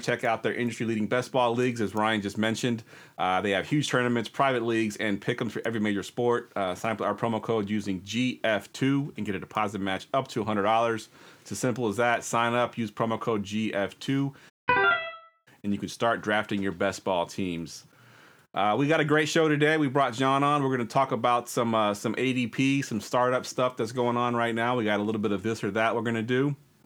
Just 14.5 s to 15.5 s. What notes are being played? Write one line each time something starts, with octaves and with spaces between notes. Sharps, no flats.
B4
G4
F5
E5